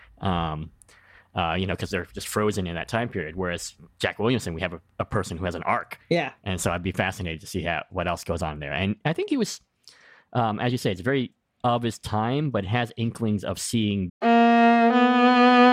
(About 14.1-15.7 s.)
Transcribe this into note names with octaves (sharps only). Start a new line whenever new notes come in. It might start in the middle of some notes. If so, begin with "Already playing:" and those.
A#3
B3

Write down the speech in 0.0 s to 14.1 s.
Um, uh, you know, because they're just frozen in that time period. Whereas Jack Williamson, we have a, a person who has an arc, Yeah. and so I'd be fascinated to see how what else goes on there. And I think he was, um, as you say, it's very of his time, but it has inklings of seeing